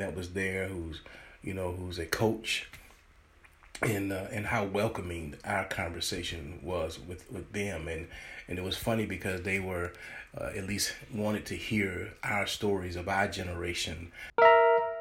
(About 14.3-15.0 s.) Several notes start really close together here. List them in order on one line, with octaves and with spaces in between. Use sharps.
A#4 E5 A#5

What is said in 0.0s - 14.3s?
that was there who's, you know, who's a coach and uh, and how welcoming our conversation was with, with them. And and it was funny because they were uh, at least wanted to hear our stories of our generation